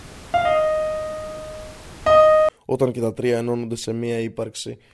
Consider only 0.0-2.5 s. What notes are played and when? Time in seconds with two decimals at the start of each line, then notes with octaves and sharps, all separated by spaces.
0.34 F5
0.45 D#5
2.06 D#5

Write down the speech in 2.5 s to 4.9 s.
όταν και τα τρία ενώνονται σε μία ύπαρξη